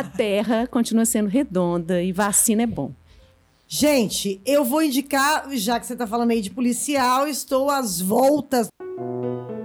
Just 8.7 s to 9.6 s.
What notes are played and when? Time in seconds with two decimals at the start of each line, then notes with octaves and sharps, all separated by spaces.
8.80 F#4
8.97 B2 F4
9.23 B3
9.49 A3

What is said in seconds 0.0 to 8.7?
Terra continua sendo redonda e vacina é bom. Gente, eu vou indicar, já que você tá falando aí de policial, estou às voltas,